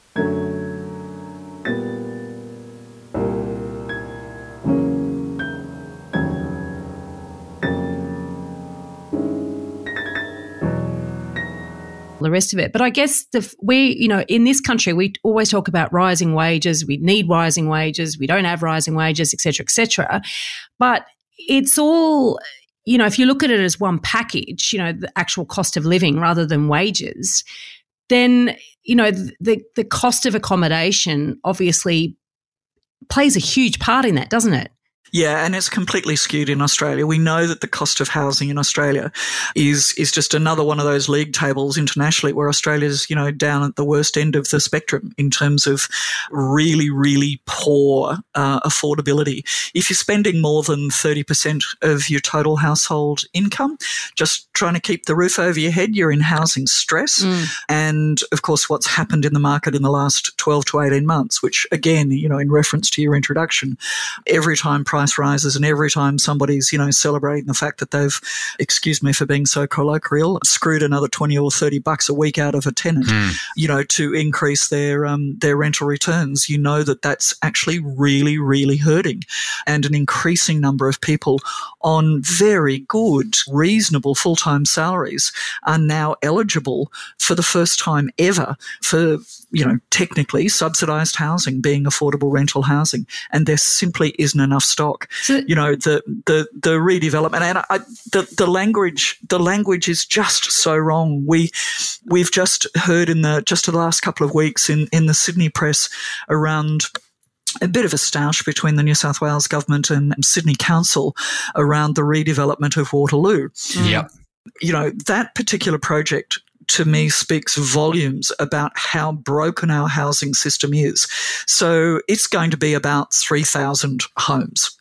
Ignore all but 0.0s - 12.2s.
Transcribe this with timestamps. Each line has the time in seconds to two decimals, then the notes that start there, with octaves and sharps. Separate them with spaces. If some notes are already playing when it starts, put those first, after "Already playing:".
0.16 F#2 D3 F#3 A3 G#6
1.65 A#2 G3 B3 A6
3.14 C2 A#2 G3
3.89 G#6
4.64 E2 C#3 F#3 A#3 C#4
5.39 G6
6.13 F1 D#2 C#3 F#3 G#6
7.63 F2 C#3 F#3 A#3 A6
9.12 G2 D#3 G#3 C#4 E4
9.86 A#6
9.96 A6
10.06 G#6
10.15 A6
10.61 E2 B2 F#3
11.36 A#6